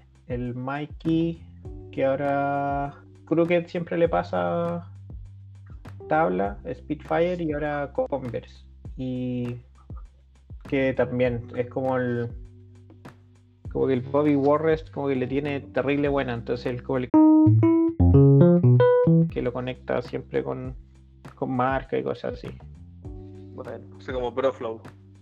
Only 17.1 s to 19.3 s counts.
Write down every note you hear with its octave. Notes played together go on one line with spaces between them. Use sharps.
D#4
A2
E4
F2
C#3
F3
B2
B4
E3